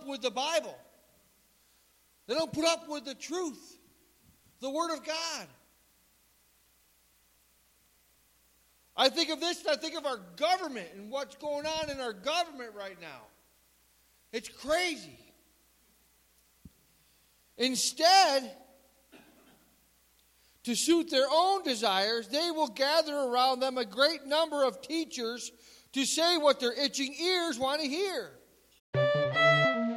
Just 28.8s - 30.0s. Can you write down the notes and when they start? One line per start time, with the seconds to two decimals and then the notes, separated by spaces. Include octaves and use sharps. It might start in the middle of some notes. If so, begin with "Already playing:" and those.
28.94 C3 D5
29.14 D3
29.25 C3
29.34 D3 E5
29.65 C4
29.74 A#3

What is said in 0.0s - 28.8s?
with the Bible. They don't put up with the truth, the Word of God. I think of this, and I think of our government and what's going on in our government right now. It's crazy. Instead, to suit their own desires, they will gather around them a great number of teachers to say what their itching ears want to hear.